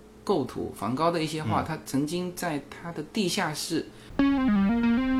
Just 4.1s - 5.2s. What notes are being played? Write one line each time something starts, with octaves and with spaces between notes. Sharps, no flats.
C#4
C4
G#3
G3
A#3
A#3
C4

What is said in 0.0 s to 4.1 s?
构图，梵高的一些画，他曾经在他的地下室